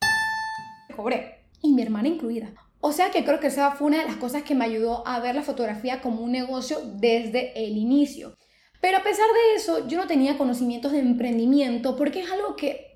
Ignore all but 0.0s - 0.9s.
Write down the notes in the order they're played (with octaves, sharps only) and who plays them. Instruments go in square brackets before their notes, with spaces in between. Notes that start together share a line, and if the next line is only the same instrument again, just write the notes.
[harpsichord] A5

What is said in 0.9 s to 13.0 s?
cobré. Y mi hermana incluida. O sea que creo que esa fue una de las cosas que me ayudó a ver la fotografía como un negocio desde el inicio. Pero a pesar de eso, yo no tenía conocimientos de emprendimiento porque es algo que